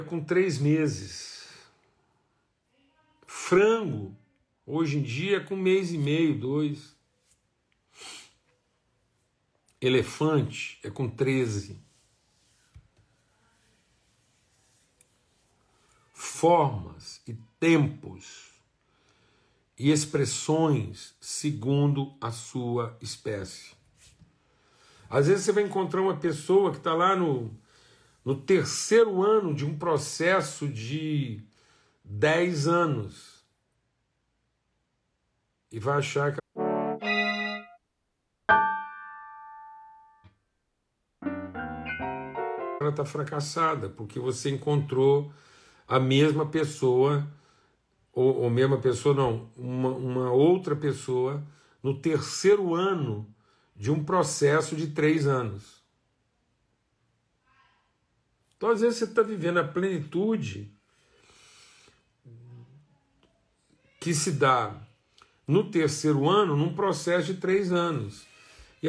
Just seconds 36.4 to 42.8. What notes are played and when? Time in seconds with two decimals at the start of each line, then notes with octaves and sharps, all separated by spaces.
36.57 D3 F#3 A3
37.01 G#3 F5 D#6 B6
38.49 A5 D6 F#6 G6
41.22 F#2 D4
41.54 D#2 B3 F6 G6
41.86 F#6 C7 D7 D#7 F7
41.99 C#2 C4 G4 E5 F#5 A#5
42.35 F#4 A4 A#4 D5 F5 A#5
42.58 F4 G4 C5 E5 C6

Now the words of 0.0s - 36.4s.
é com três meses. Frango, hoje em dia, com um mês e meio, dois. Elefante é com treze. Formas e tempos e expressões segundo a sua espécie. Às vezes você vai encontrar uma pessoa que está lá no, no terceiro ano de um processo de 10 anos e vai achar que